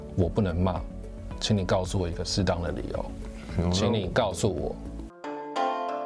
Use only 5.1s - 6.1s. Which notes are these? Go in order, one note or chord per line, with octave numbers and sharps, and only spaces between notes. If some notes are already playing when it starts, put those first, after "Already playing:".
Already playing: F3
D3
A3 C4 F4
D3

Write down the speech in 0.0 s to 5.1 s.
我不能骂，请你告诉我一个适当的理由，请你告诉我。